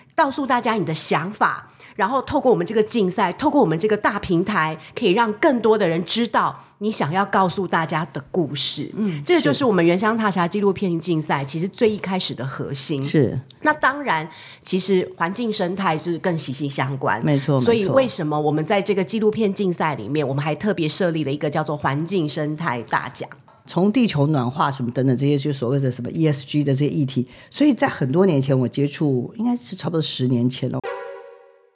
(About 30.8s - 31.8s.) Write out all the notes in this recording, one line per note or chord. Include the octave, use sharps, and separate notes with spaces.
G4 A#4 B4 C#5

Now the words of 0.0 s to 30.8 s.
告诉大家你的想法，然后透过我们这个竞赛，透过我们这个大平台，可以让更多的人知道你想要告诉大家的故事。嗯，这个就是我们原乡踏查纪录片竞赛其实最一开始的核心。是，那当然，其实环境生态是更息息相关。没错，所以为什么我们在这个纪录片竞赛里面，我们还特别设立了一个叫做环境生态大奖。从地球暖化什么等等这些，就所谓的什么 ESG 的这些议题，所以在很多年前我接触，应该是差不多十年前了。